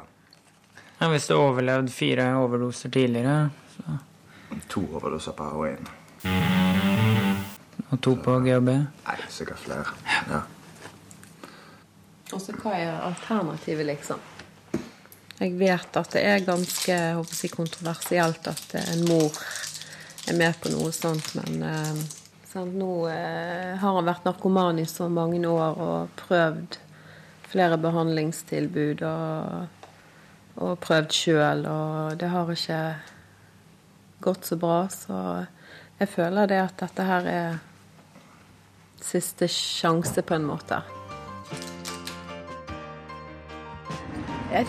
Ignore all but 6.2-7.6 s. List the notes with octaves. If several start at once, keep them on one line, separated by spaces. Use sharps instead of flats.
F#2
E2
F#2
G2
A2
G2